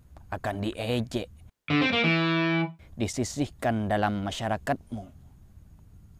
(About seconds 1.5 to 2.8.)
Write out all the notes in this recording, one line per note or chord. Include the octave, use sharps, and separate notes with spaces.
D3
C4
A#3
E3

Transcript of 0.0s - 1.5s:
akan diejek,